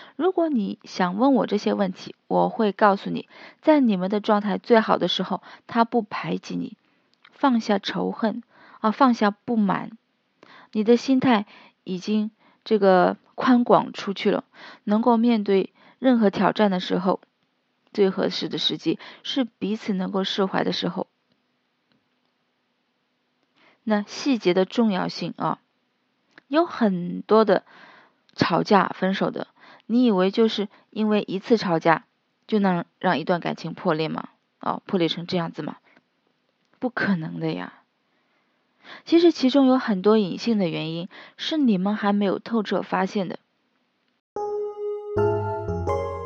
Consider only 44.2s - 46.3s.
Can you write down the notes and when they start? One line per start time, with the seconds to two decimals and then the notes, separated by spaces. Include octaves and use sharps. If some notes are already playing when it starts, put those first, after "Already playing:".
44.36 G#4
45.16 G#2 F4 G#4 E5 A5 F6
45.68 F2 G#4
45.87 G#4 A#4 C#5 C6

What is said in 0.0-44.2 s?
如果你想问我这些问题，我会告诉你，在你们的状态最好的时候，他不排挤你，放下仇恨啊，放下不满，你的心态已经这个宽广出去了，能够面对任何挑战的时候，最合适的时机是彼此能够释怀的时候。那细节的重要性啊，有很多的吵架分手的，你以为就是因为一次吵架就能让一段感情破裂吗？哦，破裂成这样子吗？不可能的呀。其实其中有很多隐性的原因是你们还没有透彻发现的，